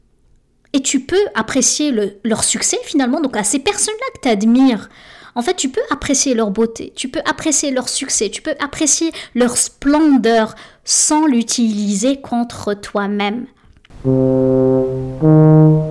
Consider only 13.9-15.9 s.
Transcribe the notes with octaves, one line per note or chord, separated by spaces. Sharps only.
C3
D#3